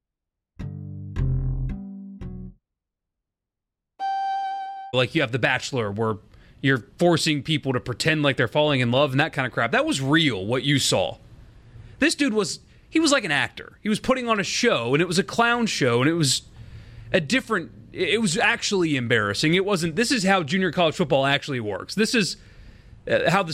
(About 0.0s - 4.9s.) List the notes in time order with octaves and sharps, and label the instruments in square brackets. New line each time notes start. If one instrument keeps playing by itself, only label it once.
[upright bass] G2 D3
E1 C3
G3 B3
E1 F#3
[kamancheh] G5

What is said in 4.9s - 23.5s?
like you have The Bachelor, where you're forcing people to pretend like they're falling in love and that kind of crap. That was real, what you saw. This dude was, he was like an actor. He was putting on a show, and it was a clown show, and it was a different, it was actually embarrassing. It wasn't, this is how junior college football actually works. This is Uh, how the